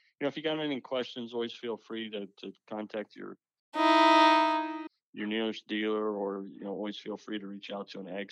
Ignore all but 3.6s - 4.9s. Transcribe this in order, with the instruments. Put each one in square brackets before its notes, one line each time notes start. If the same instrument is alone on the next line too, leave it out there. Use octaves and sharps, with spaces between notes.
[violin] D#4 E4